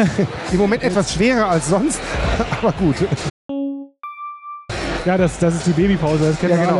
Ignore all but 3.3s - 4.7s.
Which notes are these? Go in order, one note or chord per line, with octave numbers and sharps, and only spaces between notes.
C#4
D6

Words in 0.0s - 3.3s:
Im Moment etwas schwerer als sonst, aber gut.